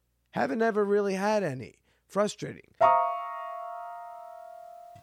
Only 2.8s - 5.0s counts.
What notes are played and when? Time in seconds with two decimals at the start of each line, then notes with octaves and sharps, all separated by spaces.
2.81 E5 F5 A#5 C#6 D#6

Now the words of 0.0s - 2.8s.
Haven't ever really had any frustrating.